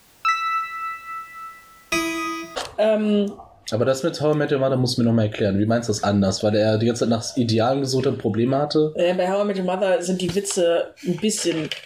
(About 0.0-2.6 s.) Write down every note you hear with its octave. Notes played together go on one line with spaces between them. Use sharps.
E6 B6
E4 D#6